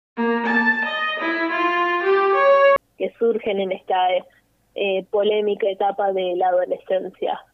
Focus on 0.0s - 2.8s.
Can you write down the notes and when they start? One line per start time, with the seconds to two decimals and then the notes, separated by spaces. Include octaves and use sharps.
0.17 A#3
0.46 A5
0.85 D#5
1.19 E4
1.51 F4
2.03 G4
2.34 C#5